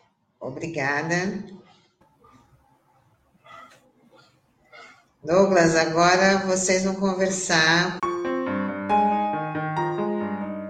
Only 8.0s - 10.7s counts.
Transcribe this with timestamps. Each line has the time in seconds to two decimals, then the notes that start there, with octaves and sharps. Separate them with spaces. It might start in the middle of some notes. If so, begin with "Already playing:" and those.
8.03 F3 C#6
8.25 C4
8.46 G2
8.68 G2
8.89 G#3 G#5
9.11 D#4
9.33 D#3
9.55 D#3
9.77 F3 A#5
9.98 G#3
10.20 G2
10.41 D#4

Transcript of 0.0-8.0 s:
Obrigada. Douglas, agora vocês vão conversar